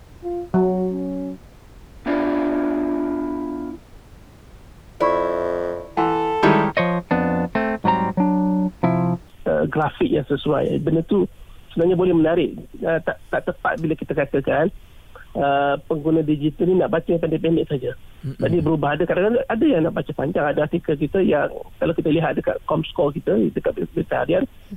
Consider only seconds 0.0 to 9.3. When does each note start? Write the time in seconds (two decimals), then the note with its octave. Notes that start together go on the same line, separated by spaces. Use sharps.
0.23 F4
0.54 F#3 F#4
0.92 C#4
2.06 B3 D4 E4 F4 D5
5.00 F2 E4 D5 B5 C#6
5.97 E3 A4 F#5 C6
6.43 D#3 E3 G3 G#3 C#4 E4
6.77 F3 C5 C#5 D#5
7.11 F2 B3 D4
7.55 A3 C4
7.84 G#2 F#3 G3 C4 A#5
8.17 F#3 D4
8.83 C3 F3 E4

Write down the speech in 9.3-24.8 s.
uh, grafik yang sesuai benda tu sebenarnya boleh menarik uh, tak tak tepat bila kita katakan uh, pengguna digital ni nak baca yang pendek-pendek saja. Jadi berubah ada kadang-kadang ada yang nak baca panjang ada artikel kita yang kalau kita lihat dekat Comscore kita dekat berita harian